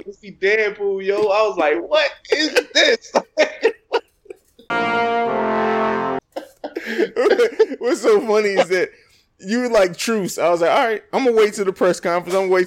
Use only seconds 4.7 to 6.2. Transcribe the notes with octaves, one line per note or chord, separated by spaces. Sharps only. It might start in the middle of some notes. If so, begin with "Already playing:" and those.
Already playing: A#1 A2 F3 A#3
F2 C3 F3 A3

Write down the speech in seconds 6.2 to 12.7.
What's so funny is that you were like truce. I was like, all right, I'm gonna wait to the press conference. I'm gonna wait